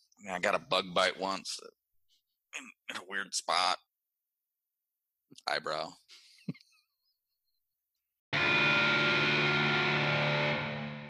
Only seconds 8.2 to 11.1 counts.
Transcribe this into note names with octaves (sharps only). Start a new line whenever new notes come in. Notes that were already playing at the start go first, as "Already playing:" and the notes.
D2 F4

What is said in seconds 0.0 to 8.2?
I mean, I got a bug bite once in, in a weird spot. Eyebrow.